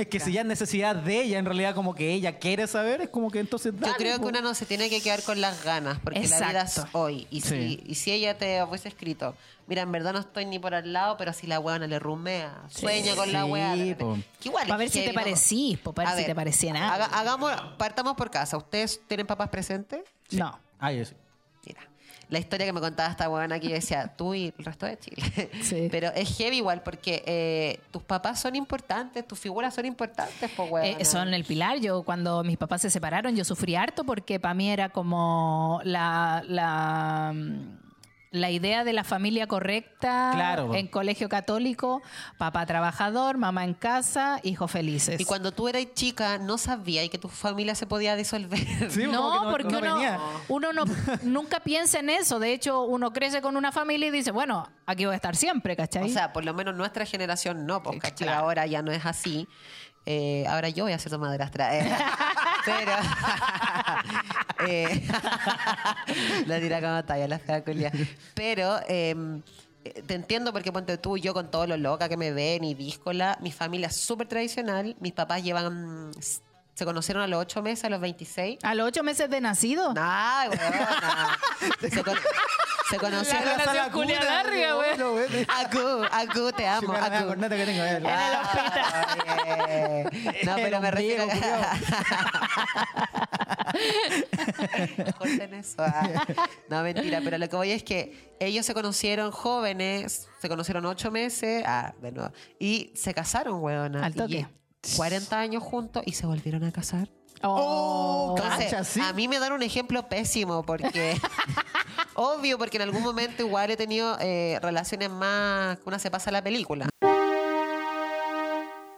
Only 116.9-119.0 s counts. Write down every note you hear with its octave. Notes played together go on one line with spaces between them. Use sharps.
D#4 G4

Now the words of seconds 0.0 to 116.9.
Es que si ya es necesidad de ella, en realidad como que ella quiere saber, es como que entonces Yo dale, creo que po. una no se tiene que quedar con las ganas, porque la vida es Exacto. hoy. Y, si, Sí. y si ella te hubiese escrito, mira, en verdad no estoy ni por al lado, pero si la weona le rumea, sueña con la Sí, po. Que igual Pa' es ver si te parecís, po, pa' ver A si te parecía nada. haga- hagamos, partamos por casa. ¿Ustedes tienen papás presentes? No. Ah, yo sí. Mira, la historia que me contaba esta buena aquí decía tú y el resto de Chile. Sí. Pero es heavy igual porque eh, tus papás son importantes, tus figuras son importantes, pues weón. Eh, son el pilar. Yo cuando mis papás se separaron, yo sufrí harto porque para mí era como la, la, la idea de la familia correcta Claro, en colegio católico, papá trabajador, mamá en casa, hijos felices. Y cuando tú eras chica, no sabías que tu familia se podía disolver. Sí, no, que no- porque no uno, no, nunca piensa en eso. De hecho, uno crece con una familia y dice, bueno, aquí voy a estar siempre, ¿cachai? O sea, por lo menos nuestra generación no, porque ahora ya no es así. Eh, ahora yo voy a ser tu madrastra. eh. Pero. Eh, la tira como talla, la fea culia. Pero. eh, te entiendo porque ponte tú y yo con todo lo loca que me ven y díscola, mi familia es súper tradicional, mis papás llevan, se conocieron a los 8 meses, a los 26. a los ocho meses de nacido. Se, con- se conocieron. La relación culia larga, güey. Acu, Acu, te amo. Acu. corneta que tengo. En el hospital. Oye. No, pero me refiero. Corten eso. ah. No, mentira, pero lo que voy es que ellos se conocieron jóvenes, se conocieron ocho meses, ah, de nuevo, y se casaron, weona. Al toque. Y 40 años juntos y se volvieron a casar. Oh, Entonces, sí. a mí me dan un ejemplo pésimo porque... Obvio, porque en algún momento igual he tenido eh, relaciones más... Una se pasa la película.